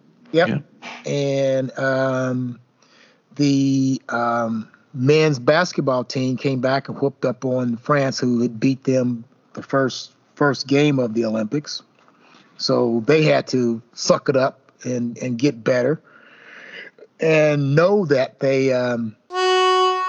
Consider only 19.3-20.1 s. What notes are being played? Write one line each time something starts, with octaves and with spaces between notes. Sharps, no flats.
F#4